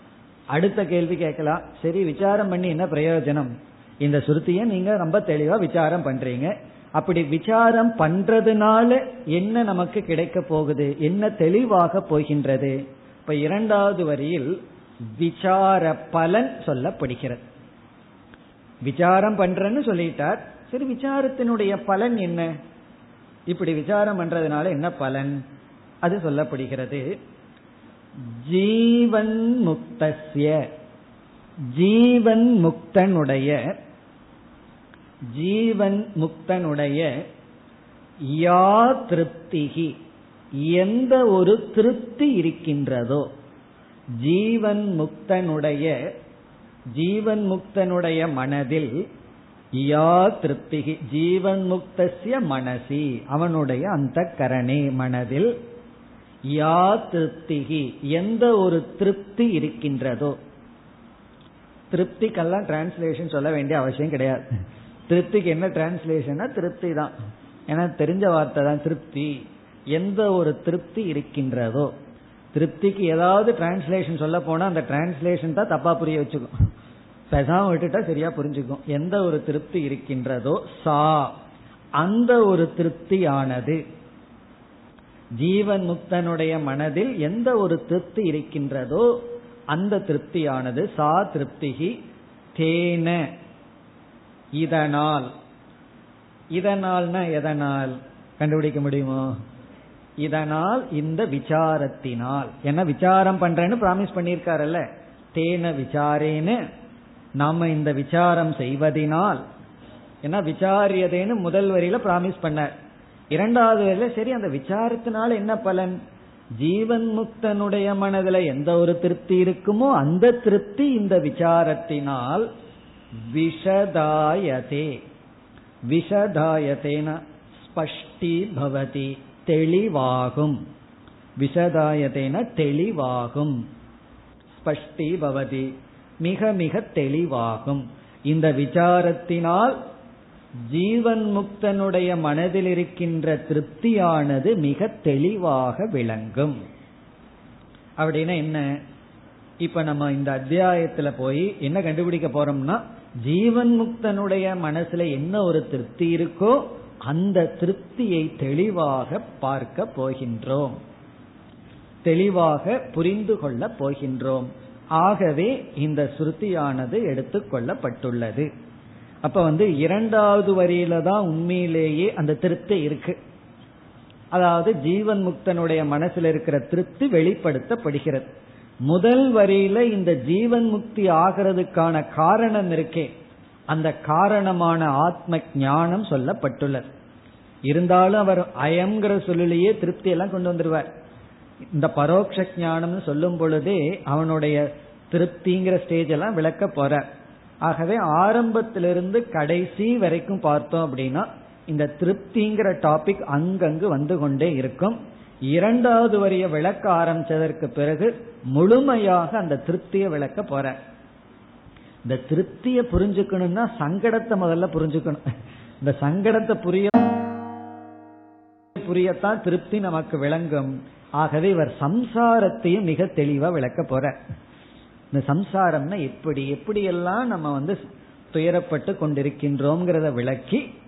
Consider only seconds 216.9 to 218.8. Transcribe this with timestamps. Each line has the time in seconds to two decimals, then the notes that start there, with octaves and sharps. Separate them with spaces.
216.94 G#2 A#3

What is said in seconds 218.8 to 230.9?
புரியத்தான் திருப்தி நமக்கு விளங்கும். ஆகவே இவர் சம்சாரத்தையும் மிக தெளிவா விளக்க போற. இந்த சம்சாரம்னா எப்படி எப்படியெல்லாம் நம்ம வந்து துயரப்பட்டு கொண்டிருக்கின்றோம்ங்கிறத விளக்கி